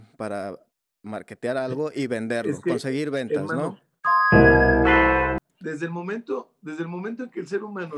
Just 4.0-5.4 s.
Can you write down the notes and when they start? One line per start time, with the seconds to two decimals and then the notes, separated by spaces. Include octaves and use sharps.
4.05 F5 C6 D#6 G#6
4.32 C2 B2 A#4 C5 D#5
4.85 F#4 A4 B4 C5 E6 B6 C7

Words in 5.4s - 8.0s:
Desde el momento, desde el momento en que el ser humano